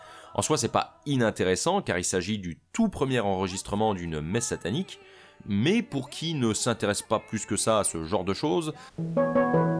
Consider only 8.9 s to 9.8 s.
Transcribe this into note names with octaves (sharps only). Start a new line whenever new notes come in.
E3
B3 C#5
B3 C#5
E3 B4